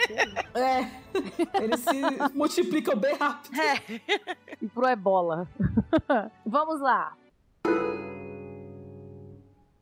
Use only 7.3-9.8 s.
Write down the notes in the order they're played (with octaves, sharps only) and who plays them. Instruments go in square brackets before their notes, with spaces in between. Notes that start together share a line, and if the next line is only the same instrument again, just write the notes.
[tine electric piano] G2 C#3 F#3 [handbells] E4 F4 [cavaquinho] G#4 [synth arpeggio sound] A4 B4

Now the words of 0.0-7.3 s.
É. Eles se multiplicam bem rápido. E pro ebola. Vamos lá.